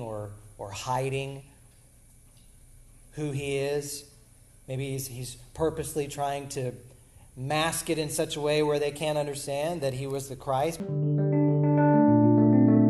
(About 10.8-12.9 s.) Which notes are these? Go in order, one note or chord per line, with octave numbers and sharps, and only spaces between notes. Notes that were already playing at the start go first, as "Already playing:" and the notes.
Already playing: G3
D3
D3
G3
D4
D3
D4
D4
A3
A#2
A#2
A3
C4
A3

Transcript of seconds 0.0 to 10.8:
or, or hiding who he is. Maybe he's, he's purposely trying to mask it in such a way where they can't understand that he was the Christ.